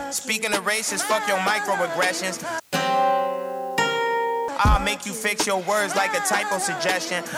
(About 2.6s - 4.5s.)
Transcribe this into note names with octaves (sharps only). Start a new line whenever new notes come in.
F#3 C4 G4
A#4